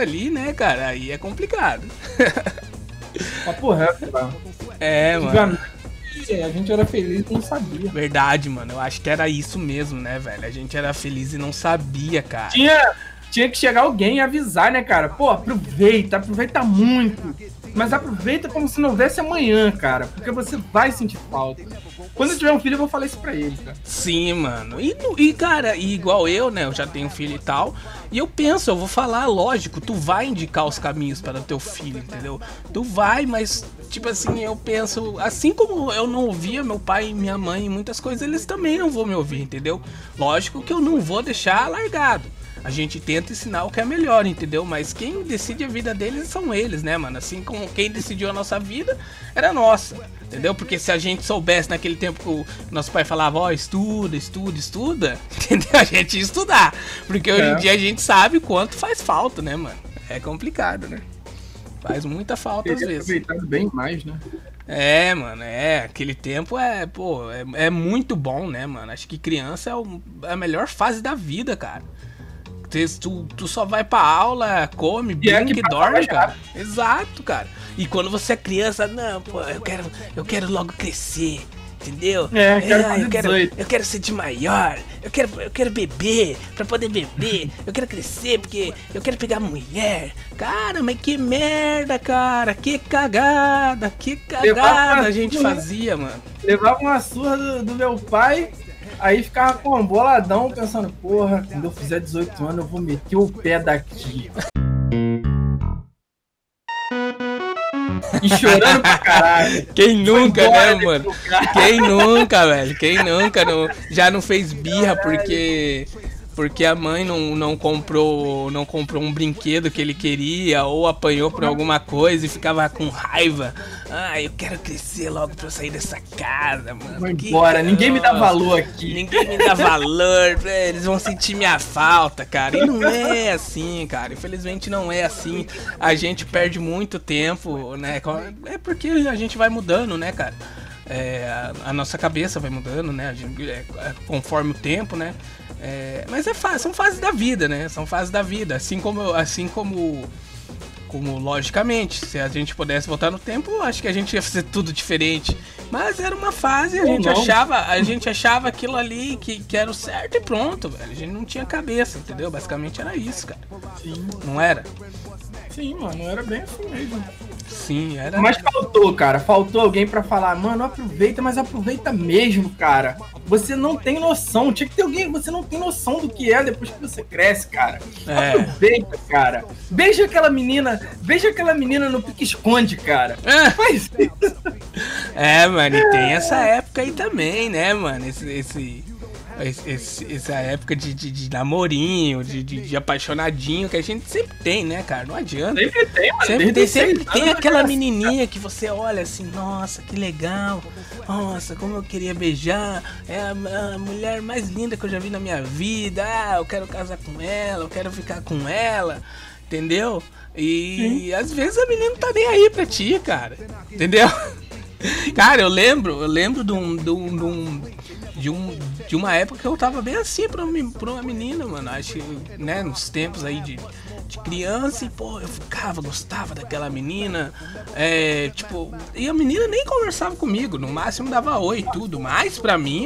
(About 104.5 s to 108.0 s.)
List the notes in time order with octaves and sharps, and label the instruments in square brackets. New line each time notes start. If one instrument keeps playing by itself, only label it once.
[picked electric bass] C2
A#2
C#2
E1
[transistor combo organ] A#5
B3
B3
F#4
E5
C#4
F#2